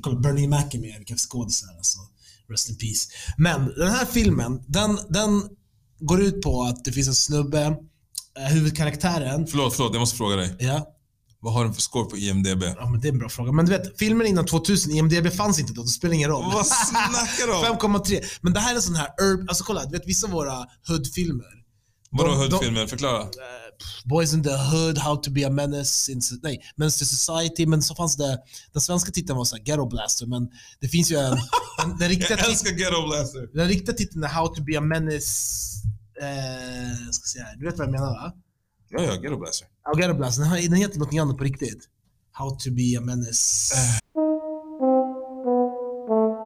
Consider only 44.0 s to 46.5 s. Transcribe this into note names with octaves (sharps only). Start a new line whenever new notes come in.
D#4
C4
B3
A3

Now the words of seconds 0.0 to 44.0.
Kolla, Bernie Mac är med, vilka skådisar alltså. Rest in peace. Men den här filmen, den, den går ut på att det finns en snubbe, huvudkaraktären, Förlåt, förlåt. Jag måste fråga dig. ja, Vad har den för score på IMDB? Ja, men det är en bra fråga. Men du vet, filmen innan 2000, IMDB fanns inte då, det spelar ingen roll. Vad snackar du om? 5,3. Men det här är sån här urb... Alltså kolla, du vet vissa av våra hood-filmer. Vadå hood-filmer? Förklara. eh, Boys in the Hood, How to be a menace in... Nej, Menace to Society. Men så fanns det... Den svenska titeln var så här, Ghetto Blaster, men det finns ju en... Den, den, riktiga, Jag älskar Ghetto Blaster. den riktiga titeln är How to be a menace... Eh, ska se här. Du vet vad jag menar va? Ja, ja, Ghetto Blaster. Ja, Ghetto Blaster. Den, den heter något annat på riktigt. How to be a menace...